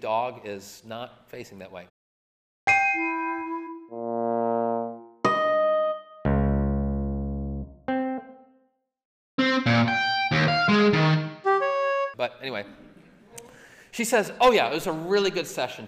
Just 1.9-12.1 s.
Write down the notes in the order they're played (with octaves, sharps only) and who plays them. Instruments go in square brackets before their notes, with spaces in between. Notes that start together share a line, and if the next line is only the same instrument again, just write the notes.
[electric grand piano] G5 C7 D#7
[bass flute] E4
[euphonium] A#2
[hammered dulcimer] D#5
[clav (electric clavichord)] C#2
C4
[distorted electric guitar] C4
A#2
G5
D#2
F5
G#3
D#3
[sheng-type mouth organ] G4
C#5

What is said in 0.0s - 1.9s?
dog is not facing that way.